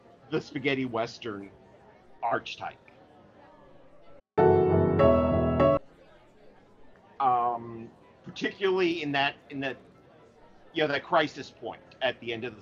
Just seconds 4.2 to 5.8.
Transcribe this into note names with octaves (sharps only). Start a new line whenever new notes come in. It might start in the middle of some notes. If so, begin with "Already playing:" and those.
G1 F#2 C#3 E3 F#4 A4
G1 F#2 C#3 E3
E1 E2 B2 C#5 E5
E1 E2 B2
D3 C#5 E5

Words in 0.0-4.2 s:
the spaghetti Western archetype.